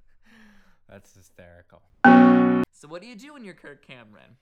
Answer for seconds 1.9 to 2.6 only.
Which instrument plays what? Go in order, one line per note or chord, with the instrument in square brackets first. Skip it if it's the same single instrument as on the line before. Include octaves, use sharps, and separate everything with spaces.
[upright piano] B2 F#3 C#4 F#4 C#5 [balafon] B3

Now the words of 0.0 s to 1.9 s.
That's hysterical.